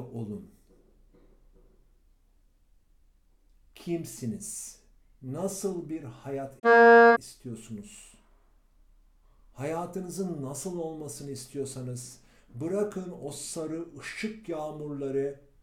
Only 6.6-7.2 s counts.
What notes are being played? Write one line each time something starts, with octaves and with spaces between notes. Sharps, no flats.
A#3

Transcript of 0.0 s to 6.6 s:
olun. Kimsiniz? Nasıl bir hayat